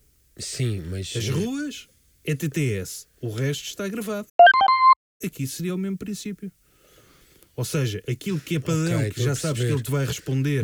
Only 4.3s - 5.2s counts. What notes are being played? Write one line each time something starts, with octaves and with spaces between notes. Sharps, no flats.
F5
G6
C6
G5
C6